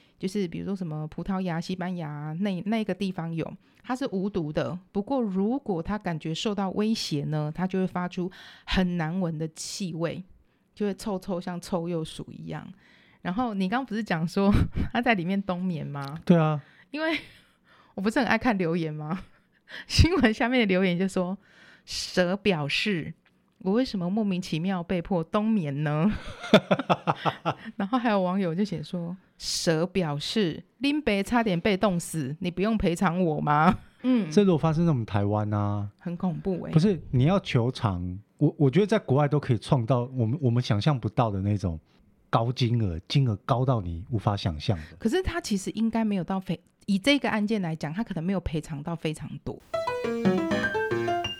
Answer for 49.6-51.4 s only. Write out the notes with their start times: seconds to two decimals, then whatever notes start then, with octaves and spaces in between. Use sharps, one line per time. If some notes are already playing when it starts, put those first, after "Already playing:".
49.74 E5
49.87 B4
50.04 A#3
50.25 F#3
50.38 E4
50.51 A1
50.63 G6
50.74 A4
50.91 A#2
51.08 F4
51.24 F7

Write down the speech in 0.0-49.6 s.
就是比如说什么葡萄牙、西班牙那那个地方有，它是无毒的。不过如果它感觉受到威胁呢，它就会发出很难闻的气味，就会臭臭像臭鼬鼠一样。然后你刚刚不是讲说它在里面冬眠吗？对啊，因为我不是很爱看留言吗？新闻下面的留言就说蛇表示。我为什么莫名其妙被迫冬眠呢？然后还有网友就写说，蛇表示林北差点被冻死，你不用赔偿我吗？嗯，这如果发生在我们台湾啊，很恐怖哎、欸。不是你要求偿，我我觉得在国外都可以创造我们我们想象不到的那种高金额，金额高到你无法想象的。可是他其实应该没有到非以这个案件来讲，他可能没有赔偿到非常多。